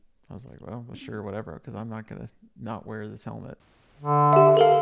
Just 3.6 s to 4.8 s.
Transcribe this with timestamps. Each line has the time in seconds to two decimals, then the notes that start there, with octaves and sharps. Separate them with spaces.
3.99 D3
4.33 G4 E5
4.57 A4 A#4 F5